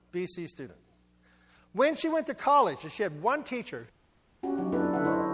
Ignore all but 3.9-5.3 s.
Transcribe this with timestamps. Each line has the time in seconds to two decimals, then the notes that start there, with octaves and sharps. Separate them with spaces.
4.43 C#4 F#4 G4
4.57 F#3 D#4 F#4
4.72 B3 D4 E4 A4 B4
4.93 D3 A4 E5 F#5
5.05 E4 C5 C#5 D#5